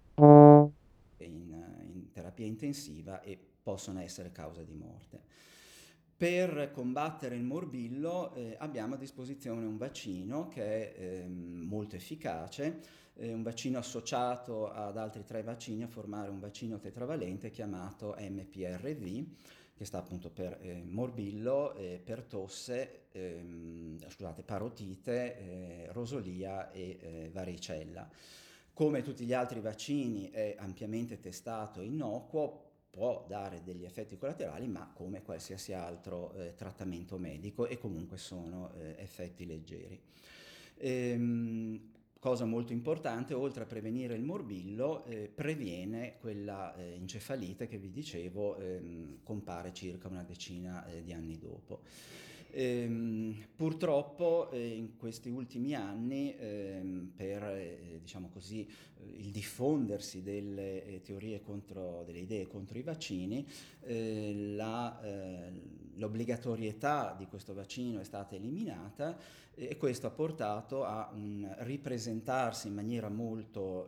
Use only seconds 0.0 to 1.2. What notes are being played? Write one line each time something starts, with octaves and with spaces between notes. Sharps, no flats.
D3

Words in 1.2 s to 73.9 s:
in, in terapia intensiva e possono essere causa di morte. Per combattere il morbillo eh, abbiamo a disposizione un vaccino che è eh, molto efficace, eh, un vaccino associato ad altri tre vaccini a formare un vaccino tetravalente chiamato MPRV, che sta appunto per eh, morbillo, per tosse, ehm, scusate, parotite, eh, rosolia e eh, varicella. Come tutti gli altri vaccini è ampiamente testato e innocuo, può dare degli effetti collaterali, ma come qualsiasi altro eh, trattamento medico e comunque sono eh, effetti leggeri. Ehm, cosa molto importante, oltre a prevenire il morbillo, eh, previene quella eh, encefalite che vi dicevo ehm, compare circa una decina eh, di anni dopo. Ehm, purtroppo eh, in questi ultimi anni, ehm, per eh, diciamo così, eh, il diffondersi delle eh, teorie contro, delle idee contro i vaccini, eh, la, eh, l'obbligatorietà di questo vaccino è stata eliminata e questo ha portato a un ripresentarsi in maniera molto,